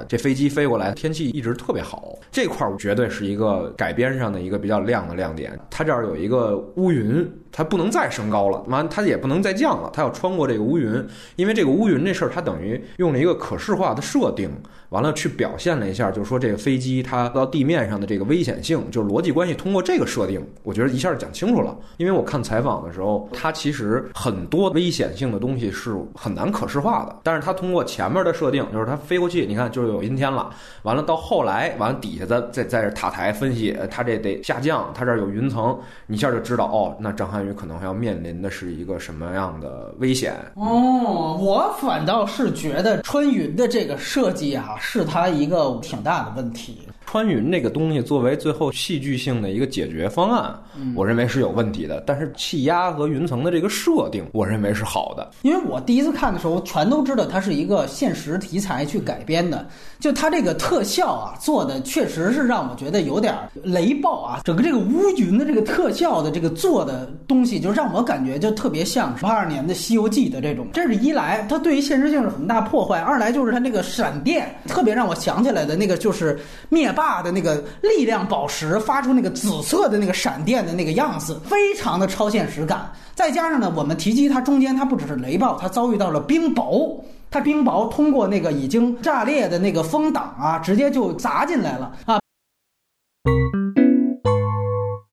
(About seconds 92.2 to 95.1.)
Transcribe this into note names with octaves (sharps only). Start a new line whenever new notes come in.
C#2 C3 A#4 C#6 B6
G3
B3 C#4 E4
G#2 B4 A5 C6 C#6